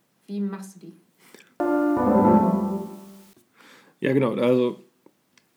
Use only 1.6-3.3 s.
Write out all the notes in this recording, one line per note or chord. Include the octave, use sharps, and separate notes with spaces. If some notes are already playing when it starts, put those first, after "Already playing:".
Already playing: D4 F4
B3 D4
A3 C4
G3 B3
F3 A3
G3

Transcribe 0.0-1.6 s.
Wie machst du die?